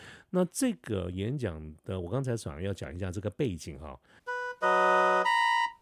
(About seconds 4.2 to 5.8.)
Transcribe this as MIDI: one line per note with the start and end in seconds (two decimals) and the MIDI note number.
4.27 4.51 71
4.62 5.22 54
4.62 5.22 71
4.62 5.22 75
5.25 5.65 82
5.25 5.65 83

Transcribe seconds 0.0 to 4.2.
那这个演讲的，我刚才想要讲一下这个背景哈。